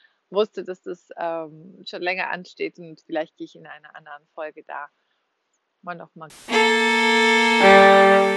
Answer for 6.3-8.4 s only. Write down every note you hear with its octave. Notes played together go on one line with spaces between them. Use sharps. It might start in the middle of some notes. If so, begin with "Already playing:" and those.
A#3 A4
G3